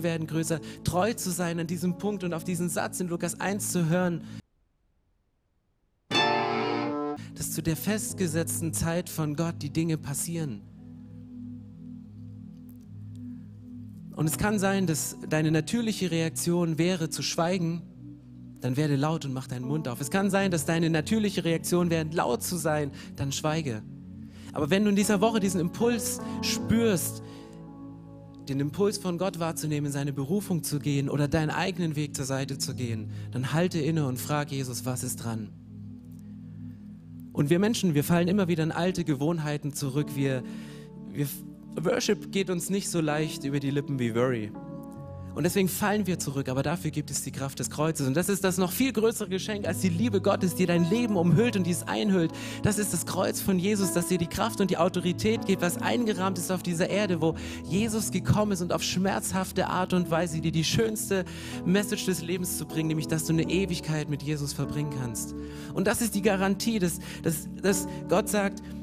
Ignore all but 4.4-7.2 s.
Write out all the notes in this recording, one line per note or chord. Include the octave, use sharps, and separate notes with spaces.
A#2 D3 G4 D5 A5